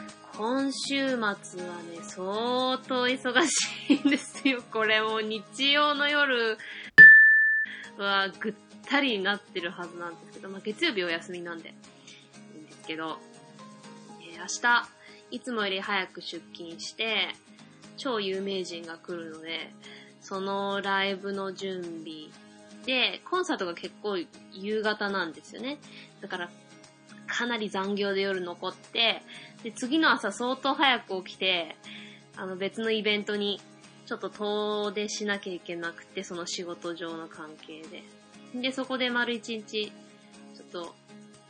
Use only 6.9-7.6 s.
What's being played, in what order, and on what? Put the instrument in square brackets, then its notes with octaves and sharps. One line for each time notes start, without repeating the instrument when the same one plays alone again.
[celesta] A6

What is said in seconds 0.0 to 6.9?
今週末はね、相当忙しいんですよ。これも日曜の夜